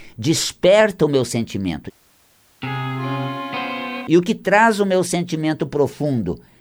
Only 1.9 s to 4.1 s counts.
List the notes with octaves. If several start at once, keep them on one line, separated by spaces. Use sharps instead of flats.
C3 G#4
C#4 F4
B3 C5